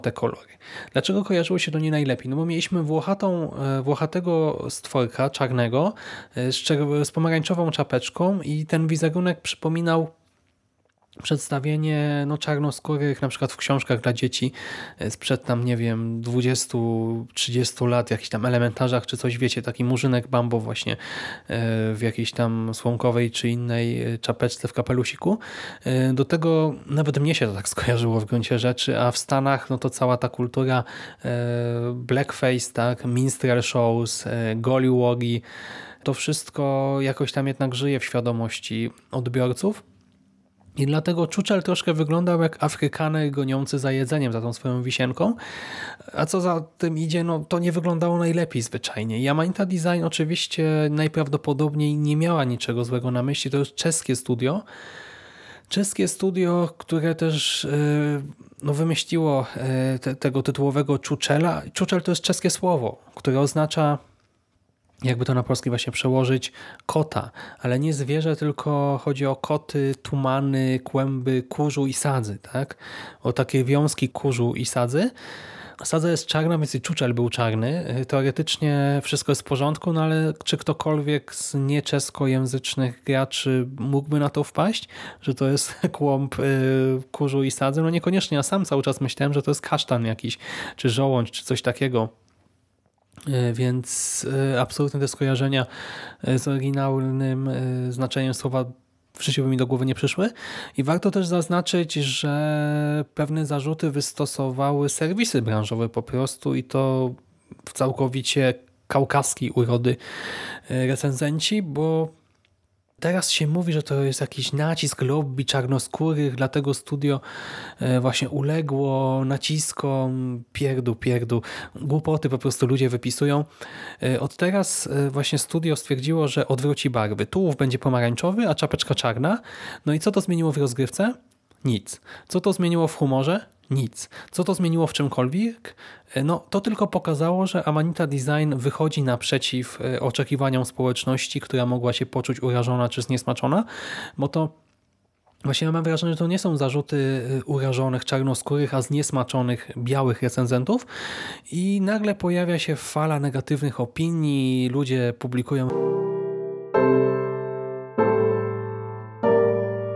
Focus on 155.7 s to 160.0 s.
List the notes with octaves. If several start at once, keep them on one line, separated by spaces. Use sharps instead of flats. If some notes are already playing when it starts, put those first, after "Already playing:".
Already playing: C3 E3 G3 G4 A#4
C3 G3 A4 C5
A2 G3 A4 C5
A2 G3 A#4 D5